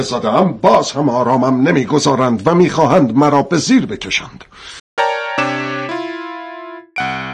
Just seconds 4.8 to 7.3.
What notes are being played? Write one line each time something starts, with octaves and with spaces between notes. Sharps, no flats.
A#4 C#5 D5 G5 A5 A#5
C3 D4 G4 C#5 D6 E7
E4 F4
C2 F#5 D7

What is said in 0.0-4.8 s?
زدم باز هم آرامم نمی‌گذارند و می‌خواهند مرا به زیر بکشند.